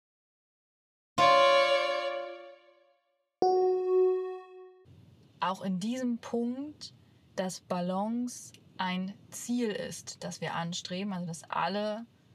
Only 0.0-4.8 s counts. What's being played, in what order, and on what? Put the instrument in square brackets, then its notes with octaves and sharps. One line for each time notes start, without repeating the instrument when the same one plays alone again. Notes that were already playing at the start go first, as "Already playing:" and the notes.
[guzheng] F4 [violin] C#5 D5
[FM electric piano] F#4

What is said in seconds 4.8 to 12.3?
auch in diesem Punkt, dass Balance ein Ziel ist, das wir anstreben, also dass alle